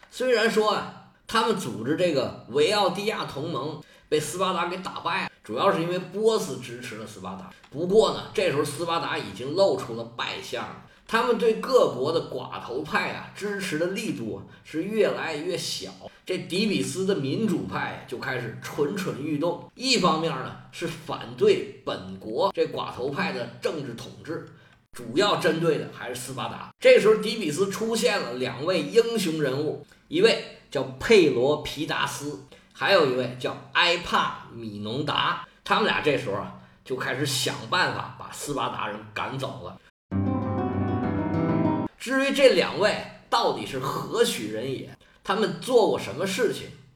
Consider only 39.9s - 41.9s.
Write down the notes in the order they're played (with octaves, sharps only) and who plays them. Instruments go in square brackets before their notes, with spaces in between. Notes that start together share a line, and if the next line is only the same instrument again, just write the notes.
[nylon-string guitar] G2 [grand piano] C3
[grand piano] B2
[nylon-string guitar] C4
[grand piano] A2
[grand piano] C3 [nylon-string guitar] C4
[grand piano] C3 [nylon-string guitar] F#4
[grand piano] B2
[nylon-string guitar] G2
[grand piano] B2
[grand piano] A2 [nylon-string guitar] F#4
[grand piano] G2 [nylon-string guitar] E3
[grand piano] G2
[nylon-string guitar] D#4
[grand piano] C3 [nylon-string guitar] E3
[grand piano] A2 [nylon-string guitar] D#4
[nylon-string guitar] D#4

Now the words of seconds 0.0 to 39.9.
虽然说啊，他们组织这个维奥蒂亚同盟。被斯巴达给打败了，主要是因为波斯支持了斯巴达。不过呢，这时候斯巴达已经露出了败相，他们对各国的寡头派啊支持的力度是越来越小。这底比斯的民主派就开始蠢蠢欲动，一方面呢是反对本国这寡头派的政治统治，主要针对的还是斯巴达。这时候底比斯出现了两位英雄人物，一位叫佩罗皮达斯。还有一位叫埃帕米农达，他们俩这时候啊就开始想办法把斯巴达人赶走了。